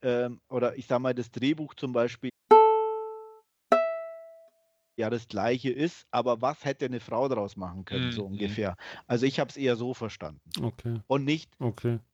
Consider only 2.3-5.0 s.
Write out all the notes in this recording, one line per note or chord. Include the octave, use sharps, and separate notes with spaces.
A4
E5